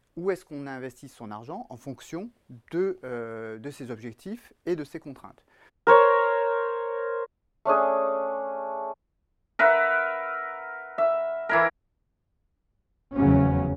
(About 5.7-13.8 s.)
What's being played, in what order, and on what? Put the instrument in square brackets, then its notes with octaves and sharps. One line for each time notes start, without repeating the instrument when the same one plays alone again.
[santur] A#4 C5 C#5
A3 C#4 D4 G#4
[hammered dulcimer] A#4 B4 E5 F#5
E5
E3 E4 A#4
[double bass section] F1 E2 C#3 F#3 C#4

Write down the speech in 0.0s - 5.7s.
où est-ce qu'on investit son argent en fonction de, euh, de ses objectifs et de ses contraintes.